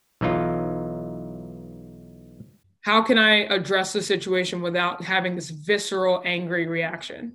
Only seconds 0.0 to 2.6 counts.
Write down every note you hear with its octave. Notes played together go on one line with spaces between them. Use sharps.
B1 E3 D#4 F4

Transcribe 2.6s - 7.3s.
how can I address the situation without having this visceral, angry reaction?